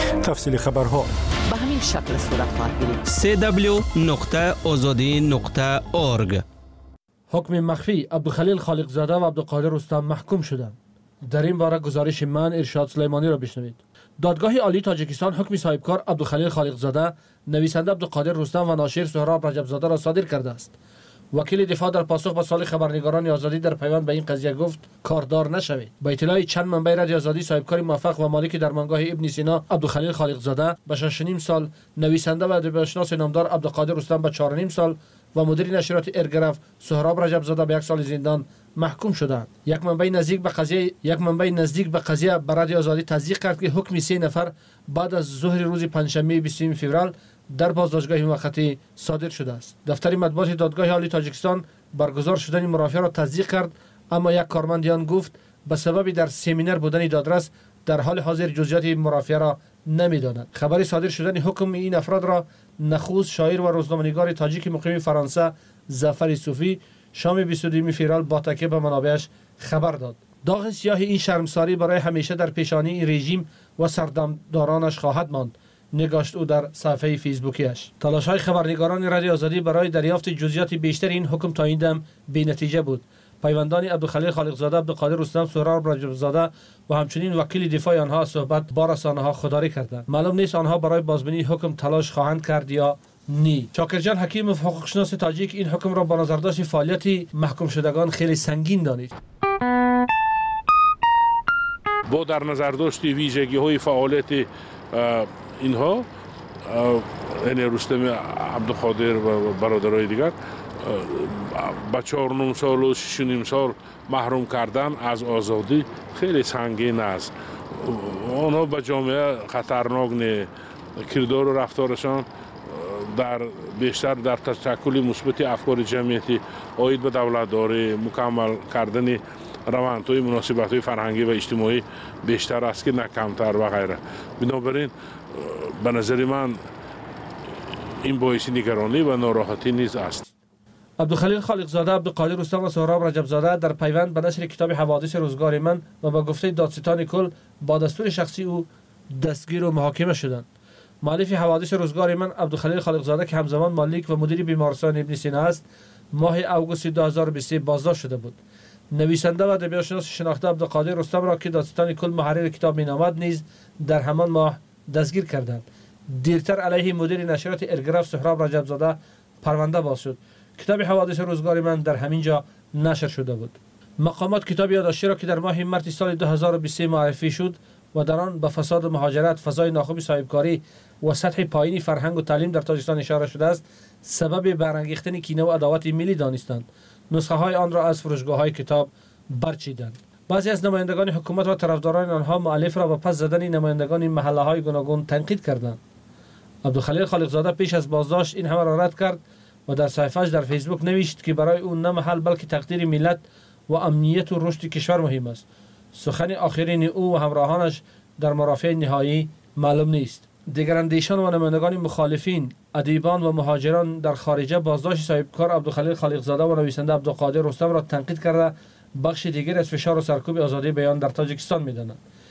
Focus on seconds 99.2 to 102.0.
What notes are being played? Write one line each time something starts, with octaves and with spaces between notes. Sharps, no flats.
G4
B3
A5
D#6
A#5
F6
G#4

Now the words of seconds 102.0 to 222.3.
با در نظرداشت ویژگی های فعالیت اینها یعنی رستم عبدالقادر و برادرای دیگر با چهار نیم سال و شش نیم سال محروم کردن از آزادی خیلی سنگین است. آنها به جامعه خطرناک نه کردار و رفتارشان در بیشتر در تشکل مثبت افکار جمعیتی آید به دولت داره مکمل کردن روندهای مناسبت های فرهنگی و اجتماعی بیشتر است که نه کمتر و غیره. بنابراین به نظر من این باعث نگرانی و ناراحتی نیز است. عبدالخلیل خالق زاده عبدالقادر رستم و سهراب رجب زاده در پیوند به نشر کتاب حوادث روزگار من و با گفته دادستان کل با دستور شخصی او دستگیر و محاکمه شدند. مؤلف حوادث روزگار من عبدالخلیل خالق زاده که همزمان مالک و مدیر بیمارستان ابن سینا است ماه اوگوست 2023 بازداشت شده بود. نویسنده و ادبیاتشناس شناخته عبدالقادر رستم را که دادستان کل محرر کتاب مینامد نیز در همان ماه دستگیر کردند دیرتر علیه مدیر نشریات ارگراف سهراب رجب زاده پرونده باز شد. کتاب حوادث روزگار من در همین جا نشر شده بود. مقامات کتاب یادداشتی را که در ماه مارس سال 2023 معرفی شد و در آن به فساد مهاجرت فضای ناخوب صاحبکاری و سطح پایینی فرهنگ و تعلیم در تاجیکستان اشاره شده است سبب برانگیختن کینه و عداوت ملی دانستند. نسخه های آن را از فروشگاه های کتاب برچیدند. بعضی از نمایندگان حکومت و طرفداران آنها مؤلف را به پس زدن نمایندگان محله های گوناگون تنقید کردند. عبدالخلیل خالقزاده پیش از بازداشت این همه را رد کرد و در صفحهش در فیسبوک نوشت که برای او نه محل بلکه تقدیر ملت و امنیت و رشد کشور مهم است. سخن آخرین او و همراهانش در مرافع نهایی معلوم نیست. دیگر اندیشان و نمایندگان مخالفین ادیبان و مهاجران در خارجه بازداشت صاحبکار عبدالخلیل خالقزاده و نویسنده عبدالقادر رستم را تنقید کرده بخش دیگر از فشار و سرکوب آزادی بیان در تاجیکستان می‌دانند